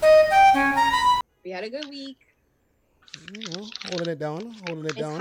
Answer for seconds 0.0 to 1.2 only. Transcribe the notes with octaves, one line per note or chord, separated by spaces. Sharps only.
D#5
G5
C#4
A#5
B5